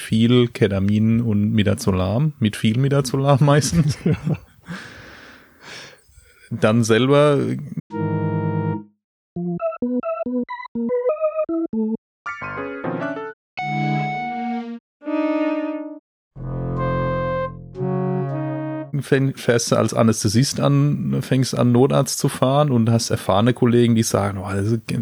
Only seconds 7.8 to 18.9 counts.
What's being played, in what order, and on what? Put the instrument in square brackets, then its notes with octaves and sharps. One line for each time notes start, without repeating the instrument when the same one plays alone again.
[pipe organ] G#2 D#3 E3 A#4
[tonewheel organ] F3
E5
B3
E5
B3
B5
A#3
B4
D#5
E4
A3
[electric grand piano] D6 F6 A6 B6 C#7
G1 C6 D#7
C#4 G#4 B4
B2 D#3 F3 C4 C#4
C#4 D4 E5 D6 F#6
A4
[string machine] D3 G#3 E4 [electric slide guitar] F#5
[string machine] A#3
[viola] D4 D#4
[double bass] F1 F2
[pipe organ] C5
[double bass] C#3 [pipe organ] F#3
[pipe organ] D#4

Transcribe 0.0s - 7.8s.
viel Kedamin und Midazolam, mit viel Midazolam meistens. Dann selber